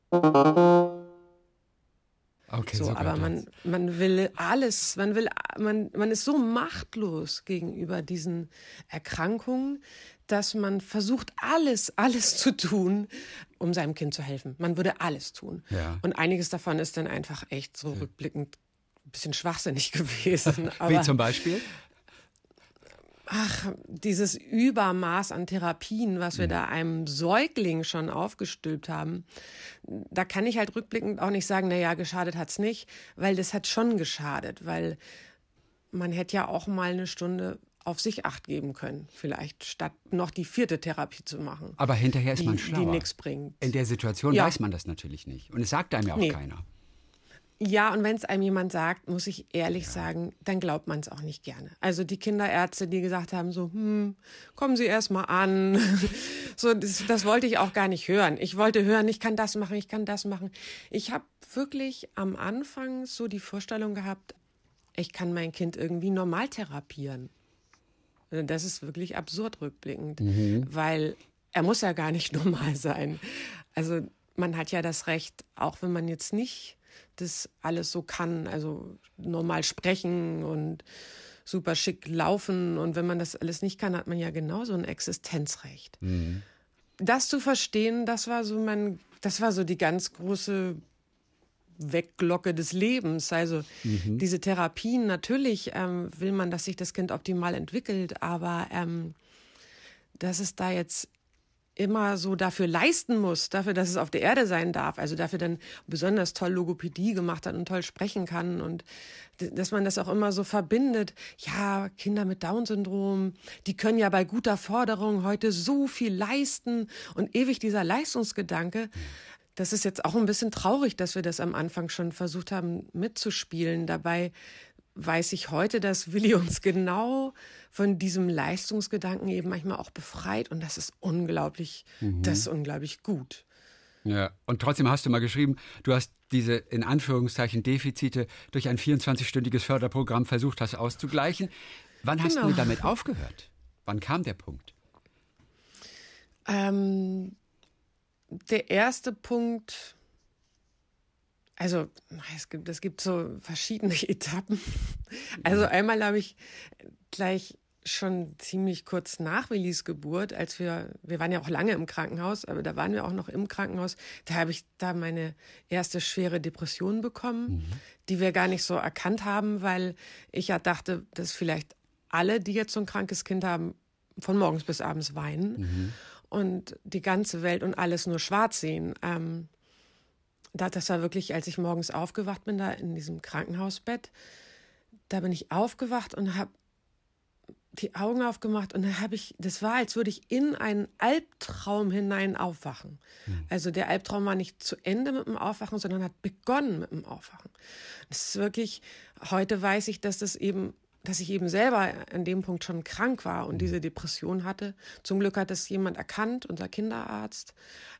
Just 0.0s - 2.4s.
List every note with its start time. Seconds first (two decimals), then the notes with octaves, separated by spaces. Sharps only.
0.13 F3
0.23 D#3
0.34 C#3
0.44 D#3
0.56 F3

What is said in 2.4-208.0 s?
Okay, so, aber man, man will alles, man will, man, man ist so machtlos gegenüber diesen Erkrankungen, dass man versucht, alles, alles zu tun, um seinem Kind zu helfen. Man würde alles tun. Ja. Und einiges davon ist dann einfach echt so rückblickend ein bisschen schwachsinnig gewesen. Wie zum Beispiel? Ach, dieses Übermaß an Therapien, was wir mhm. da einem Säugling schon aufgestülpt haben, da kann ich halt rückblickend auch nicht sagen, na ja, geschadet hat's nicht, weil das hat schon geschadet, weil man hätte ja auch mal eine Stunde auf sich acht geben können, vielleicht statt noch die vierte Therapie zu machen. Aber hinterher ist die, man schlauer. Die nichts bringt. In der Situation ja. weiß man das natürlich nicht. Und es sagt einem ja auch nee. keiner. Ja, und wenn es einem jemand sagt, muss ich ehrlich ja. sagen, dann glaubt man es auch nicht gerne. Also die Kinderärzte, die gesagt haben, so, hm, kommen Sie erst mal an. so, das, das wollte ich auch gar nicht hören. Ich wollte hören, ich kann das machen, ich kann das machen. Ich habe wirklich am Anfang so die Vorstellung gehabt, ich kann mein Kind irgendwie normal therapieren. Das ist wirklich absurd rückblickend, mhm. weil er muss ja gar nicht normal sein. Also man hat ja das Recht, auch wenn man jetzt nicht das alles so kann, also normal sprechen und super schick laufen. Und wenn man das alles nicht kann, hat man ja genauso ein Existenzrecht. Mhm. Das zu verstehen, das war so mein, das war so die ganz große Wegglocke des Lebens. Also mhm. diese Therapien, natürlich ähm, will man, dass sich das Kind optimal entwickelt, aber ähm, dass es da jetzt immer so dafür leisten muss, dafür, dass es auf der Erde sein darf, also dafür dann besonders toll Logopädie gemacht hat und toll sprechen kann und dass man das auch immer so verbindet. Ja, Kinder mit Down-Syndrom, die können ja bei guter Forderung heute so viel leisten und ewig dieser Leistungsgedanke. Das ist jetzt auch ein bisschen traurig, dass wir das am Anfang schon versucht haben mitzuspielen. Dabei weiß ich heute, dass Willi uns genau von diesem Leistungsgedanken eben manchmal auch befreit und das ist unglaublich, mhm. das ist unglaublich gut. Ja, und trotzdem hast du mal geschrieben, du hast diese in Anführungszeichen Defizite durch ein 24-stündiges Förderprogramm versucht hast auszugleichen. Wann hast genau. du damit aufgehört? Wann kam der Punkt? Ähm, der erste Punkt also es gibt, es gibt so verschiedene Etappen. Also einmal habe ich gleich schon ziemlich kurz nach Willis Geburt, als wir, wir waren ja auch lange im Krankenhaus, aber da waren wir auch noch im Krankenhaus, da habe ich da meine erste schwere Depression bekommen, mhm. die wir gar nicht so erkannt haben, weil ich ja dachte, dass vielleicht alle, die jetzt so ein krankes Kind haben, von morgens bis abends weinen mhm. und die ganze Welt und alles nur schwarz sehen. Ähm, das war wirklich, als ich morgens aufgewacht bin, da in diesem Krankenhausbett, da bin ich aufgewacht und habe die Augen aufgemacht und dann habe ich, das war, als würde ich in einen Albtraum hinein aufwachen. Mhm. Also der Albtraum war nicht zu Ende mit dem Aufwachen, sondern hat begonnen mit dem Aufwachen. Das ist wirklich, heute weiß ich, dass das eben, dass ich eben selber an dem Punkt schon krank war und mhm. diese Depression hatte. Zum Glück hat das jemand erkannt, unser Kinderarzt